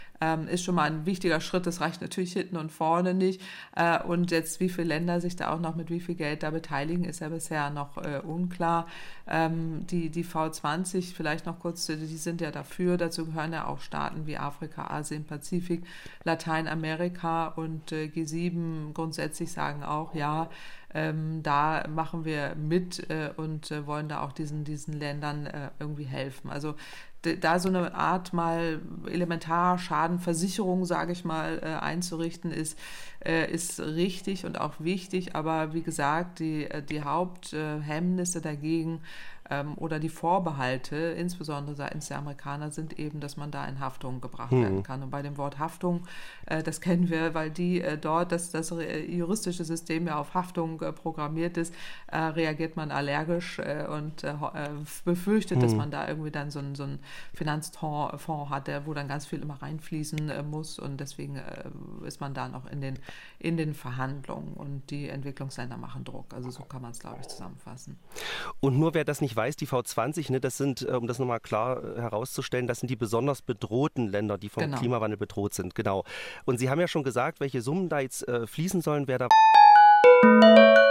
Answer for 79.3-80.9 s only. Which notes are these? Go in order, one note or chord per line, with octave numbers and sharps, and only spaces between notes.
A5
G#5
F#6
B4
A3
E5
C#5
F#6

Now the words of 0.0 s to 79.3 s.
ähm, ist schon mal ein wichtiger Schritt. Das reicht natürlich hinten und vorne nicht. Äh, und jetzt, wie viele Länder sich da auch noch mit wie viel Geld da beteiligen, ist ja bisher noch äh, unklar. Ähm, die, die V20, vielleicht noch kurz, die sind ja dafür. Dazu gehören ja auch Staaten wie Afrika, Asien, Pazifik, Lateinamerika und äh, G7 grundsätzlich sagen auch, ja, ähm, da machen wir mit äh, und äh, wollen da auch diesen, diesen Ländern äh, irgendwie helfen. Also da so eine Art mal Elementarschadenversicherung, sage ich mal, äh, einzurichten, ist, äh, ist richtig und auch wichtig. Aber wie gesagt, die, äh, die Haupthemmnisse dagegen ähm, oder die Vorbehalte, insbesondere seitens der Amerikaner, sind eben, dass man da in Haftung gebracht hm. werden kann. Und bei dem Wort Haftung, äh, das kennen wir, weil die äh, dort, das, das juristische System ja auf Haftung äh, programmiert ist, äh, reagiert man allergisch äh, und äh, befürchtet, hm. dass man da irgendwie dann so einen so Finanzfonds hat, der, wo dann ganz viel immer reinfließen muss. Und deswegen ist man da noch in den, in den Verhandlungen. Und die Entwicklungsländer machen Druck. Also so kann man es, glaube ich, zusammenfassen. Und nur wer das nicht weiß, die V20, ne, das sind, äh, um das nochmal klar äh, herauszustellen, das sind die besonders bedrohten Länder, die vom genau. Klimawandel bedroht sind. Genau. Und Sie haben ja schon gesagt, welche Summen da jetzt äh, fließen sollen, wer da